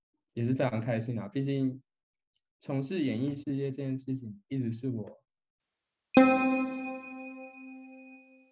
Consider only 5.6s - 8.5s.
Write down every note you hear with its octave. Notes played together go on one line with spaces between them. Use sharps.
C4 D#7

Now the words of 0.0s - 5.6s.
也是非常开心啊！毕竟从事演艺事业这件事情，一直是我